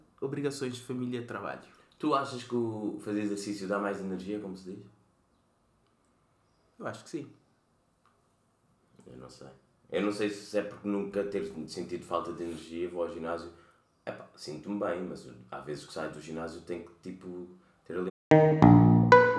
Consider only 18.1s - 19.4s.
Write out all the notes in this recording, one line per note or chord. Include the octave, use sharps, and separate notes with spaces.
D#3
A#1
B4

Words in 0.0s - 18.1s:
obrigações de família e trabalho. Tu achas que o fazer exercício dá mais energia, como se diz? Eu acho que sim. Eu não sei. Eu não sei se é porque nunca ter sentido falta de energia, vou ao ginásio. Epá, sinto-me bem, mas há vezes que saio do ginásio tenho que tipo, ter ali